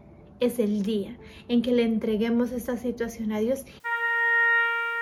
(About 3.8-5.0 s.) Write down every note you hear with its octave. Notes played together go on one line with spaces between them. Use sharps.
A#4